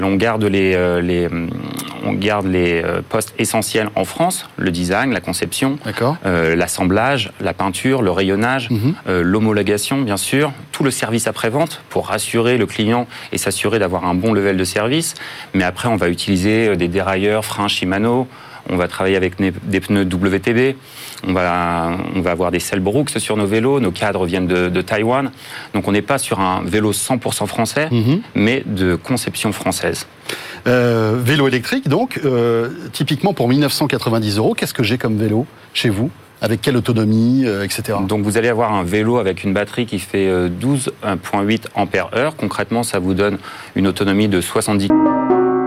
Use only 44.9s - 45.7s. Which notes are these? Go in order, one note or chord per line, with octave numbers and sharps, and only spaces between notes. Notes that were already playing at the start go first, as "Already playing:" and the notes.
Already playing: C3 D#4
D5
F#4